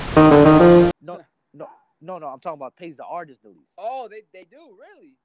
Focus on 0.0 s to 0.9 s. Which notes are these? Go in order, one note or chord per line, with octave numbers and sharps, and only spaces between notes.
D#3
D3
D#3
F3